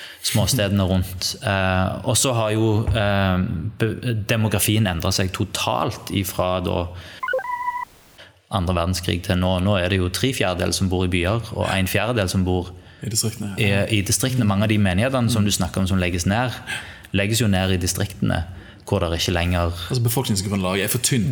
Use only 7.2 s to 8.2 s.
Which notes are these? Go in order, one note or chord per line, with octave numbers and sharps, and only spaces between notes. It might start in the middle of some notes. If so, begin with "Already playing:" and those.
C6
F#6
C5
G5
B5